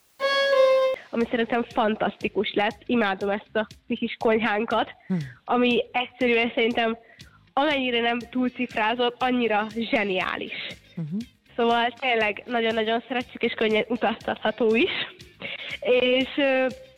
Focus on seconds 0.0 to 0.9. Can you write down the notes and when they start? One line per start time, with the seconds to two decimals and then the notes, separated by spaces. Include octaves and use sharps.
0.22 C#5
0.54 C5